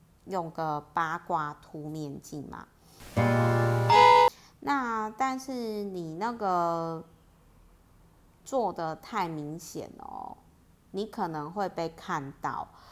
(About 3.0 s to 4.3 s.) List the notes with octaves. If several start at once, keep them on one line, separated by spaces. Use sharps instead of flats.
A#2 G3 G#3 F4
G#4 B4 A#5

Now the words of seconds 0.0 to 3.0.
用个八卦凸面镜嘛，